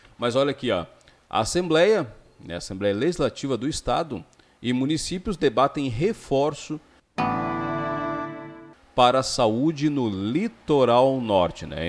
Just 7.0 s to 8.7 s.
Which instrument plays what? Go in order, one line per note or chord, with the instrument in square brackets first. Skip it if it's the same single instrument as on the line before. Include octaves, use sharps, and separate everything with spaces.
[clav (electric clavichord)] A1 [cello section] D3 E4 [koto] B3 [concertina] D4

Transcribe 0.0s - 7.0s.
Mas olha aqui, ó, a Assembleia, né, a Assembleia Legislativa do Estado e municípios debatem reforço